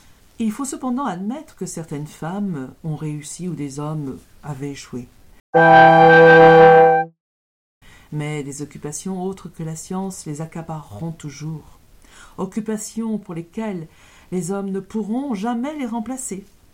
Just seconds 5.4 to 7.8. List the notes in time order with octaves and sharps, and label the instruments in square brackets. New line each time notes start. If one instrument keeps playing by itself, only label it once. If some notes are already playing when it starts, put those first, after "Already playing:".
[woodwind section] E3 G5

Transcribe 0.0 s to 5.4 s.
Il faut cependant admettre que certaines femmes ont réussi où des hommes avaient échoué